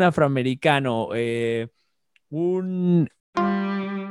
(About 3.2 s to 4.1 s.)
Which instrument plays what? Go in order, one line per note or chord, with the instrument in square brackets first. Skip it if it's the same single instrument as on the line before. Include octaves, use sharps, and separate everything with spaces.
[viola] G3 [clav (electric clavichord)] F4